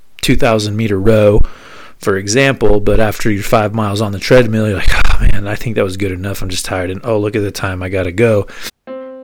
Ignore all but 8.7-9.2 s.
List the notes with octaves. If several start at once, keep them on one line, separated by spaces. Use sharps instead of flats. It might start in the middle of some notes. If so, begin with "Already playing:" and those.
C4